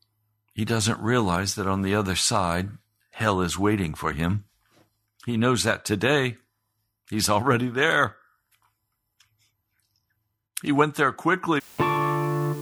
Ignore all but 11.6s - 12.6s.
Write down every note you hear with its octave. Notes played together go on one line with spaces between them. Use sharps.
D3 F4 A5 C#6 D6